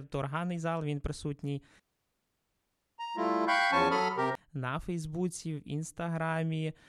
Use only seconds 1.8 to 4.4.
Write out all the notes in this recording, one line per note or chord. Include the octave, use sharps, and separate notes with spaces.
A#5
G3 A3 E4 F4
F5 G5 B5 C#6 F#6 G6
E2 F3 C#4 G#5 A5 C#6
F#3 A4 B5 D#6 F6
C3 G4 A#4